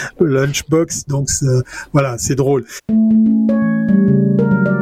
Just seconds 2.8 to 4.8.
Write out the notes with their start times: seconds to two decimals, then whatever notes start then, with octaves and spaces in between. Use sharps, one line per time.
2.89 A3
3.11 A3
3.26 C#4
3.49 C#5
3.62 E3
3.89 G3
4.08 C#3
4.39 A#4
4.51 F#3
4.66 D5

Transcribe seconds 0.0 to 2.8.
lunchbox, donc voilà, c'est drôle.